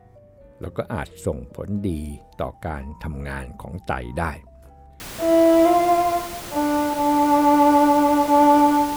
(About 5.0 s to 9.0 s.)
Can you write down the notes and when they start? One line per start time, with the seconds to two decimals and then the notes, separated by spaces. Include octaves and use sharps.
5.21 E4
5.65 F4
6.53 D4
6.97 D4
8.29 D4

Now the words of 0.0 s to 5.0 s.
แล้วก็อาจส่งผลดีต่อการทำงานของไตได้